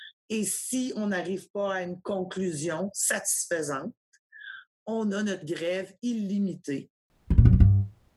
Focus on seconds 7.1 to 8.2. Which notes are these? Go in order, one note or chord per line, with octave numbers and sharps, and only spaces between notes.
D3
A#2
F#2
A#2
G2